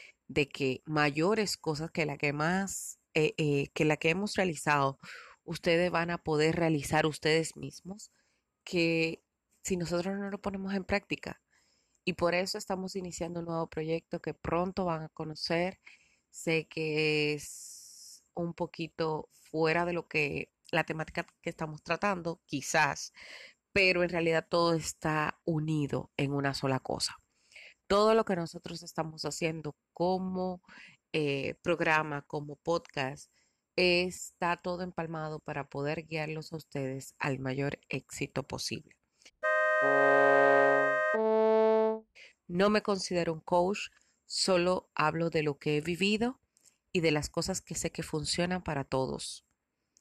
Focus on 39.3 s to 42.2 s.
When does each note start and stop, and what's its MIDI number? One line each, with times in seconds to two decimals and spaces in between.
39.43 41.15 72
39.43 41.15 75
39.84 40.95 49
41.15 41.93 57